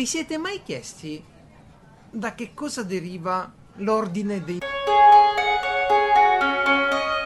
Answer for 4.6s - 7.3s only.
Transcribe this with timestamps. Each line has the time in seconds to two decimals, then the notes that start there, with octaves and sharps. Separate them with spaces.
4.61 C#5
4.87 G#4
5.12 G#4
5.38 F#5
5.63 C#5
5.90 G#4
6.16 F#4
6.41 C#4
6.66 C#4
6.92 D#5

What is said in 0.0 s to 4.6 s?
siete mai chiesti da che cosa deriva l'ordine dei